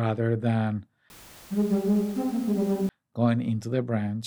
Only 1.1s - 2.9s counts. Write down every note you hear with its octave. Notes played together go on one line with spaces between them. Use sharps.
G3
G#3
G3
G#3
C4
A#3
G#3
G3
G3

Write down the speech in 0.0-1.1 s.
rather than